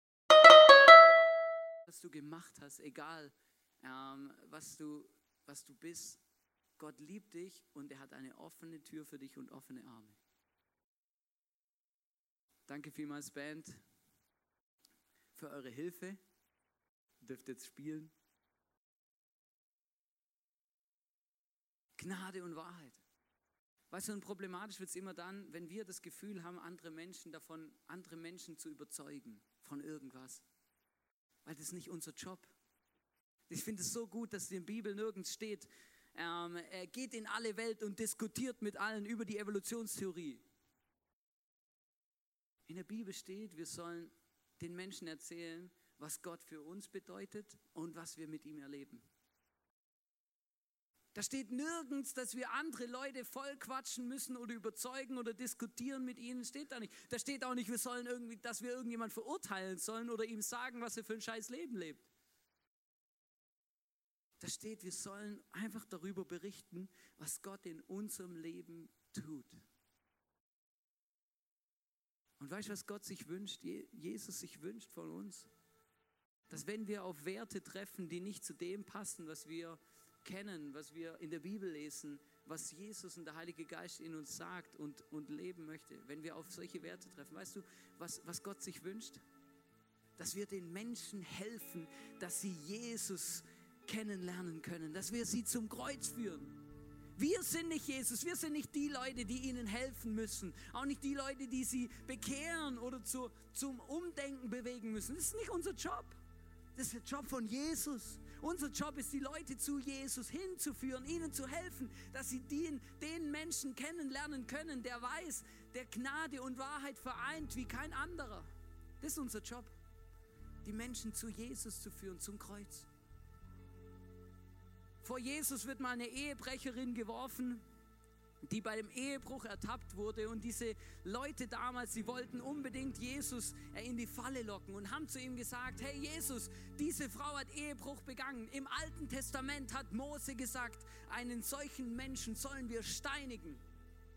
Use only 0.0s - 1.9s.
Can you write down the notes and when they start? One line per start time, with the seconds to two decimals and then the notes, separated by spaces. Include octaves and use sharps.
0.30 D#5
0.44 E5
0.50 D#5
0.69 C#5
0.88 E5